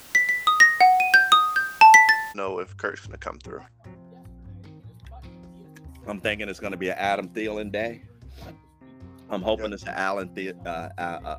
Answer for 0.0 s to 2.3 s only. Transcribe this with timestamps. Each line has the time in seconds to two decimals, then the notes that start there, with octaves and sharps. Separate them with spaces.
0.15 B6
0.29 B6
0.47 D#6
0.60 A#6
0.81 F#5
1.00 D#7
1.14 G6
1.32 D#6
1.56 G6
1.81 A5
1.94 B6
2.09 A6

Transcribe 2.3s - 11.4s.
know if Kirk's going to come through. I'm thinking it's going to be an Adam Thielen day. I'm hoping Yep. it's an Allen the- uh, uh,